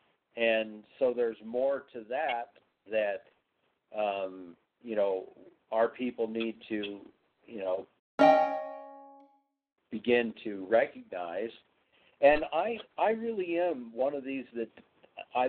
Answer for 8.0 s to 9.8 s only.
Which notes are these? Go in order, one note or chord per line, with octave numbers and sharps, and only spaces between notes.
C#4 D#5 G5